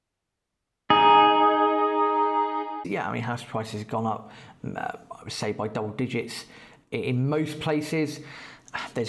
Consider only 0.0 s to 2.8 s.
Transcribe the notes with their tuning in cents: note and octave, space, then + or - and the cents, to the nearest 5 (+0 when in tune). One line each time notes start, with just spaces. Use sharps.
D#4 +0 G#4 +0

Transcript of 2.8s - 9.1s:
yeah, I mean, house prices have gone up, uh, I would say, by double digits in most places. There's